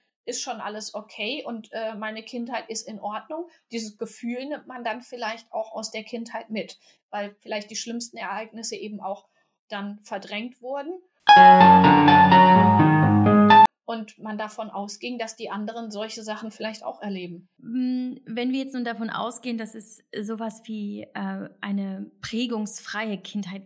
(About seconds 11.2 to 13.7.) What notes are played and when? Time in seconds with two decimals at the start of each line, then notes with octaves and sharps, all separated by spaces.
11.29 G#5
11.36 F#3
11.60 F#2 A5
11.84 D3 A#5
12.08 F#2 A5
12.32 F#3 A#5
12.55 G#2
12.79 D#3
13.03 G#2
13.26 G#3
13.50 A5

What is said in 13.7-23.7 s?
und man davon ausging, dass die anderen solche Sachen vielleicht auch erleben. Mm, wenn wir jetzt nun davon ausgehen, dass es sowas wie äh, eine prägungsfreie Kindheit